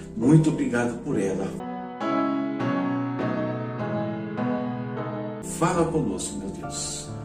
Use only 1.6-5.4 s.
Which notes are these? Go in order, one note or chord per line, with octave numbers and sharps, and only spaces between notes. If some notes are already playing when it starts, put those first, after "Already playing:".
Already playing: F#3 B3 F#4 B4
G#3 C#4 E4
B2 F#3 C#4
B2 F#3 A3 D#4
A2 E3 G#3
B2 G#3 B3
G#3 D#4 A4